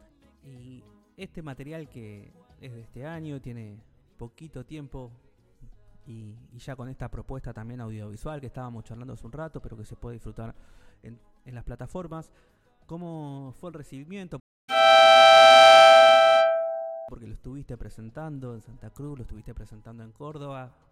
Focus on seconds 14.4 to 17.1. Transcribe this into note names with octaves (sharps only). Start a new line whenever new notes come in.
E5 G5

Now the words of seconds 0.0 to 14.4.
Y este material que es de este año, tiene poquito tiempo y, y ya con esta propuesta también audiovisual que estábamos charlando hace un rato, pero que se puede disfrutar en, en las plataformas. ¿Cómo fue el recibimiento?